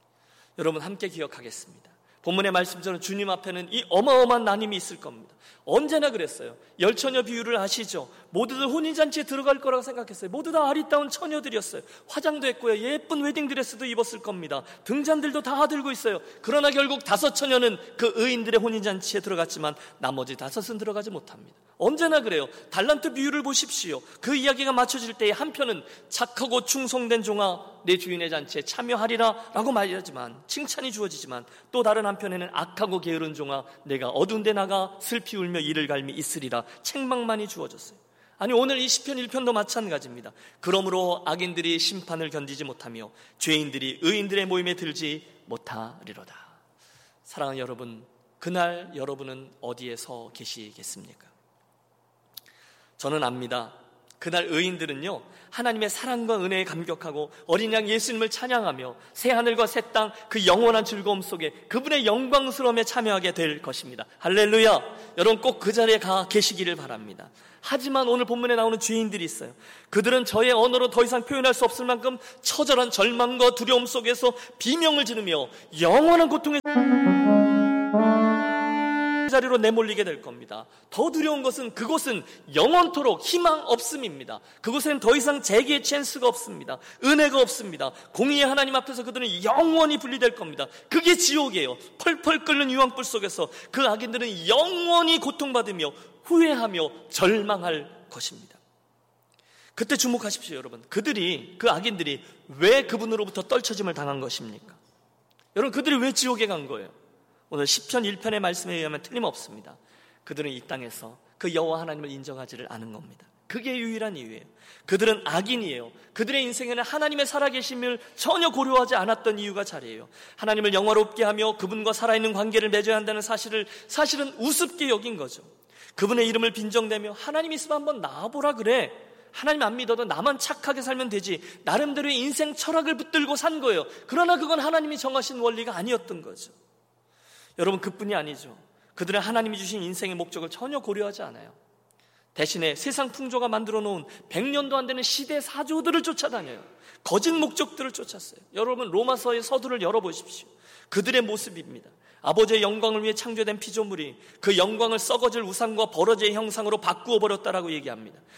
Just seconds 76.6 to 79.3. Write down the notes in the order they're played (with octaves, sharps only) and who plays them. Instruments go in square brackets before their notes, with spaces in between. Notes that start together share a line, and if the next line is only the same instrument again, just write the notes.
[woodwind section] D4
[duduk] B3 [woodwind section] C#4
[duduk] B3
F#3
G#3
G#3
[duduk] A3 [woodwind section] D4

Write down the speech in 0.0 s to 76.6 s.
여러분 함께 기억하겠습니다. 본문의 말씀처럼 주님 앞에는 이 어마어마한 나님이 있을 겁니다. 언제나 그랬어요. 열 처녀 비유를 아시죠? 모두들 혼인잔치에 들어갈 거라고 생각했어요. 모두 다 아리따운 처녀들이었어요. 화장도 했고요. 예쁜 웨딩드레스도 입었을 겁니다. 등잔들도 다 들고 있어요. 그러나 결국 다섯 처녀는 그 의인들의 혼인잔치에 들어갔지만 나머지 다섯은 들어가지 못합니다. 언제나 그래요. 달란트 비유를 보십시오. 그 이야기가 맞춰질 때에 한편은 착하고 충성된 종아 내 주인의 잔치에 참여하리라 라고 말하지만 칭찬이 주어지지만 또 다른 한편에는 악하고 게으른 종아 내가 어두운 데 나가 슬피 울며 이를 갈미 있으리라 책망만이 주어졌어요. 아니 오늘 이 시편 1편도 마찬가지입니다. 그러므로 악인들이 심판을 견디지 못하며 죄인들이 의인들의 모임에 들지 못하리로다. 사랑하는 여러분, 그날 여러분은 어디에 서 계시겠습니까? 저는 압니다. 그날 의인들은요, 하나님의 사랑과 은혜에 감격하고 어린 양 예수님을 찬양하며 새하늘과 새땅그 영원한 즐거움 속에 그분의 영광스러움에 참여하게 될 것입니다. 할렐루야! 여러분 꼭그 자리에 가 계시기를 바랍니다. 하지만 오늘 본문에 나오는 죄인들이 있어요. 그들은 저의 언어로 더 이상 표현할 수 없을 만큼 처절한 절망과 두려움 속에서 비명을 지르며 영원한 고통의